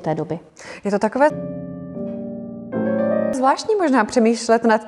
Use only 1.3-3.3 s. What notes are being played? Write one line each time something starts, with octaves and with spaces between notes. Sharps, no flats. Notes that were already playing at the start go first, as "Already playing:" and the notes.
Already playing: G1 F2 C#3 F3 D5
A#1 A#2 G3 D5
A1 A2 F#3 A3 C5
C#5
D5
D#5